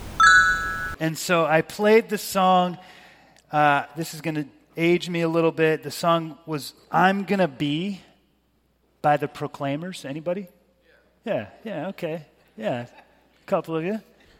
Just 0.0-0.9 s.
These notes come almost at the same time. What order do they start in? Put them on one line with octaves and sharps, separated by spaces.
E6 G#6 F#6